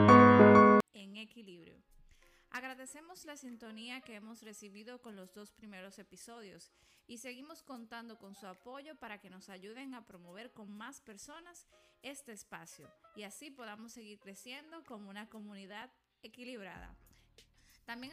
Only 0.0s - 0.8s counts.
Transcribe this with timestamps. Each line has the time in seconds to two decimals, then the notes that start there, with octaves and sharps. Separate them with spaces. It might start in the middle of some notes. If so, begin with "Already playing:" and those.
Already playing: G#2
0.08 B3 C#6
0.39 G#3
0.55 C#6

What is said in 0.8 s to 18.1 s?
en equilibrio. Agradecemos la sintonía que hemos recibido con los dos primeros episodios y seguimos contando con su apoyo para que nos ayuden a promover con más personas este espacio y así podamos seguir creciendo como una comunidad equilibrada. También